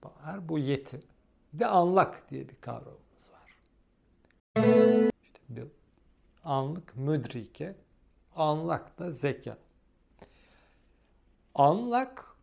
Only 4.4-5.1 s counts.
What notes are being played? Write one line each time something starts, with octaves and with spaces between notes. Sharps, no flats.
A3
B3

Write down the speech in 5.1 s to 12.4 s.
anlık müdrike, anlak da zeka. Anlak